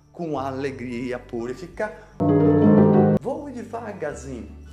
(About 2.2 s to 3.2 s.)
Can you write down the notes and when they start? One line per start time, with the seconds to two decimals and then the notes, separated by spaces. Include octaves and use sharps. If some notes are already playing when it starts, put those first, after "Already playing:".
Already playing: G2 D#3 F#3
2.29 G#4
2.40 A#4
2.45 A4
2.61 G#2 D#3 G#3 A4
2.78 G4
2.94 F#4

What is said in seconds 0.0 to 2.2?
com alegria purificar.